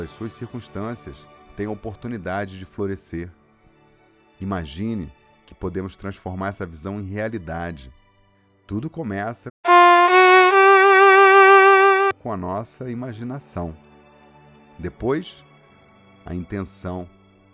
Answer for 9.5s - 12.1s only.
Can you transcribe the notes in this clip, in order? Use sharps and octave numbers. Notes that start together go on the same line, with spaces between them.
F4
F#4
G4